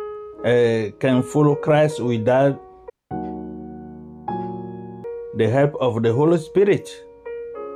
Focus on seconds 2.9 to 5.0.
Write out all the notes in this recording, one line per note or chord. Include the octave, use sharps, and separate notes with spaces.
D#2 D#3 F#3 F#5
A#2 F#3 G#5